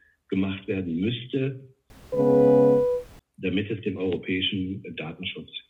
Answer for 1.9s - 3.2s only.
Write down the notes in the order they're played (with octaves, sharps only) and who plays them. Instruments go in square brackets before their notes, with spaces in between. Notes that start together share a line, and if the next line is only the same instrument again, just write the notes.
[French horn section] C#3 G#3 B3 B4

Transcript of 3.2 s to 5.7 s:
damit es dem europäischen Datenschutz